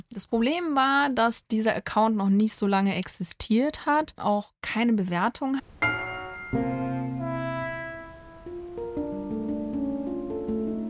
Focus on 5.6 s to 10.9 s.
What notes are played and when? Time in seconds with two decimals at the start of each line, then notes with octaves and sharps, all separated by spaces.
5.82 F#3 F6 C7
6.53 C3 F3 A#3
7.21 E4
8.46 F4
8.78 A#4
8.97 D4
9.12 G3
9.31 A3
9.49 D4
9.73 C#4
10.07 F4
10.30 A4
10.48 A3
10.67 D#4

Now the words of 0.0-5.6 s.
Das Problem war, dass dieser Account noch nicht so lange existiert hat, auch keine Bewertung